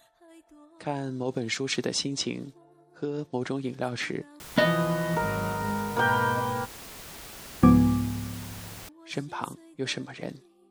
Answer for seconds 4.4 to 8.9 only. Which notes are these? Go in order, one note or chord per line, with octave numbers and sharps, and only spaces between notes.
E3 F3 B3 D#5
G#1 F#3 A#4
G#3
G#2 B2 A#3 B4 G5
C2 G#2 F3 B3 G#5 D6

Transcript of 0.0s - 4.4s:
看某本书时的心情，喝某种饮料时